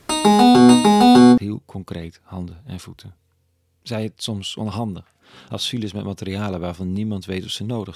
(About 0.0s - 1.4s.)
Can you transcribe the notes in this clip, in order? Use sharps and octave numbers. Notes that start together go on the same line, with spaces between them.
D#4
G#3
B3
B2
D#4
G#3
B3
B2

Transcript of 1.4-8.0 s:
heel concreet handen en voeten zij het soms onhandig. Als files met materialen waarvan niemand weet of ze nodig